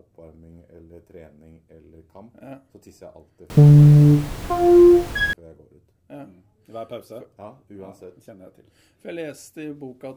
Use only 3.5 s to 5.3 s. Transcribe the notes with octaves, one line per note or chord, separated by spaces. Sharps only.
D3
F4
G#6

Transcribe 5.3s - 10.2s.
før jeg går ut. Ja. Hver pause. Ja, uansett. Ja, kjenner jeg til. For jeg leste i boka